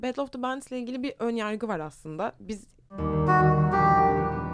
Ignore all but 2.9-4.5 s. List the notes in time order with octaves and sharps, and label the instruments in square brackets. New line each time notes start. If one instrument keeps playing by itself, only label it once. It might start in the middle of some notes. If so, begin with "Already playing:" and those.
Already playing: [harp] G3
D#2
D#3
[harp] D#2 [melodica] F#4
[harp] D#3
D#3
[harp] A#1 [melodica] G4
[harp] A#1
A#1
B3
B3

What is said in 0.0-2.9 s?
Battle of the Bands ile ilgili bir ön yargı var aslında. Biz